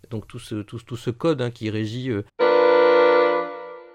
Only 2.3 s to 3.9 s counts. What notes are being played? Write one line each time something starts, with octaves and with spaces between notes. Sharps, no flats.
F3 D4 A#4 B4